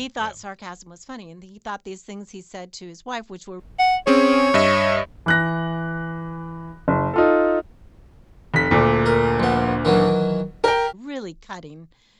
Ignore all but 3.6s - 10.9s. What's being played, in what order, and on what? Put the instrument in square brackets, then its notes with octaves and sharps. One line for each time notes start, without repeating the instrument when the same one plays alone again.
[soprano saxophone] F#5
[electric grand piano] C4 C#4 G#4 [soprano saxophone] C#5
[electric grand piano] G2 D#5 E5
[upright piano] E3 F#6 A#6
F#1
D#4 F4 A4
[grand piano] F1 B6
D2 A#2 D3
[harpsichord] A#4
A#1 B3
D#3 E3 F#3
[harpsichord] G4 [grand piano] A#4 G5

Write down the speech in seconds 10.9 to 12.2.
really cutting,